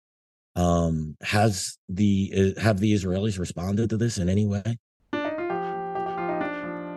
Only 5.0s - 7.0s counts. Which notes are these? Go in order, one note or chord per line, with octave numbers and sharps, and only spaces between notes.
D4
D#4
F4
F3 G4
F3
F3 G4
G4
F3 F4
D#4
F3 D4
F3